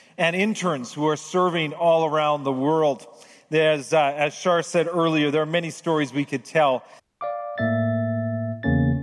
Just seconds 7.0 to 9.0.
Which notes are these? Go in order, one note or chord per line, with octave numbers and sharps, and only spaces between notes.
D5 F5 D6
A2 A#3 E5 A6
E2 C#3 A#3 C#4 A6